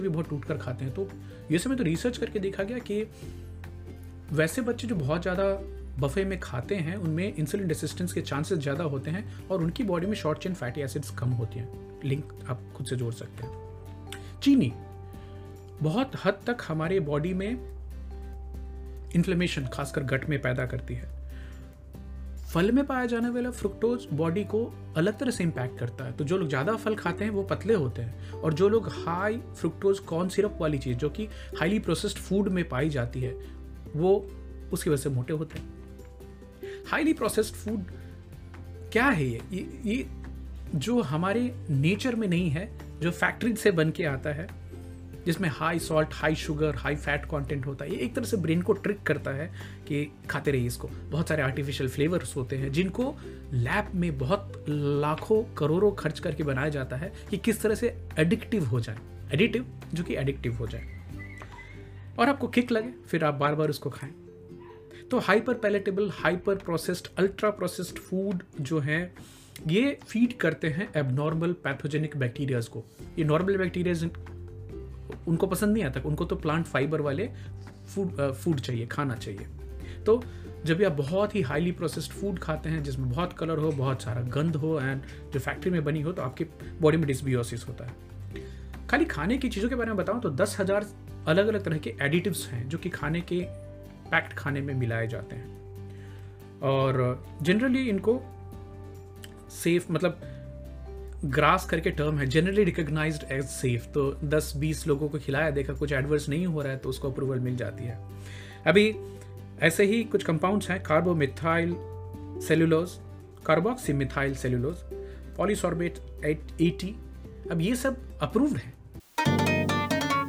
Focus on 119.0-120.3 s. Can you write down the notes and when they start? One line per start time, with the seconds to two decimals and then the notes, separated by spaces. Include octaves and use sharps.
119.18 D#4
119.25 G1 G2 D3 F3 A#3 D4
119.39 D4
119.46 D#4
119.69 D4
119.90 G#1 F#2 D3 D#4
120.01 D4
120.10 C#4